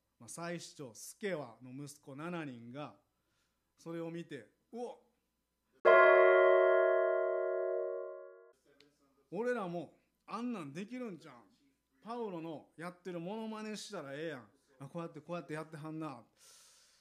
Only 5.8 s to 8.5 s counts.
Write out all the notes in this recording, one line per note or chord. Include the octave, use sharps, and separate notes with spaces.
F#4 A#4 C#5 D#5 E5 C6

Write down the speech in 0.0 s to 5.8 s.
祭司長スケワの息子7人が それを見て「お